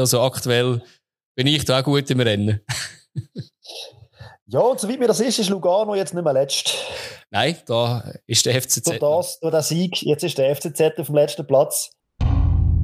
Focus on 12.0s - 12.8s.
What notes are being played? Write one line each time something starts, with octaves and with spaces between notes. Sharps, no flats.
E1 A1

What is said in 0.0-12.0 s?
Also aktuell bin ich da auch gut im Rennen. Ja, und soweit mir das ist, ist Lugano jetzt nicht mehr letzt. Nein, da ist der FCZ. Durch das, durch den Sieg, jetzt ist der FCZ auf dem letzten Platz.